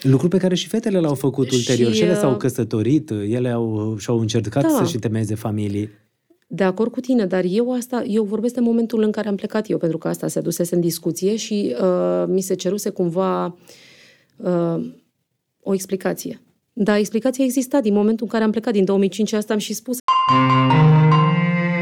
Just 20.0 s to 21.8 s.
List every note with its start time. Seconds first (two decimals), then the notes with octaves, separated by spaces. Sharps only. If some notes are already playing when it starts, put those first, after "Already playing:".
20.08 C6
20.29 C3 C6
20.50 C6
20.70 D#3 A#5
21.12 F3 C6